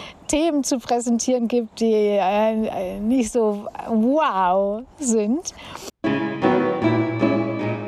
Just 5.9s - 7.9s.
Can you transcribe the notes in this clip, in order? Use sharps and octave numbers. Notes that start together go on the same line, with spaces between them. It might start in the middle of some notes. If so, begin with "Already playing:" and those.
C#3 G#3 C#4 E4
D#3 F#3 B3 E4
A#2 A#3 E4
A#2 G#3 C#4 E4
A#2 G#3 D#4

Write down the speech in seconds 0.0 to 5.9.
Themen zu präsentieren gibt, die äh, nicht so wow sind.